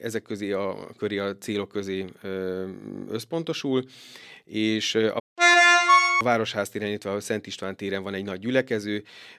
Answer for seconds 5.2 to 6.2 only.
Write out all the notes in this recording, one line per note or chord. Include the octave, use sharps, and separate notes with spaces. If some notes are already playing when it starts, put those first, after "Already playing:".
F4
F4
C#6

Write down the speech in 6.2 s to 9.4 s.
Városház téren, illetve a Szent István téren van egy nagy gyülekező.